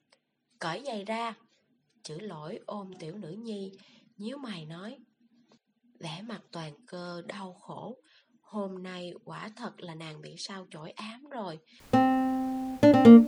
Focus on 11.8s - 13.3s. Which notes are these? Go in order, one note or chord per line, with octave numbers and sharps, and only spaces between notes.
C4
D4
C4
A#3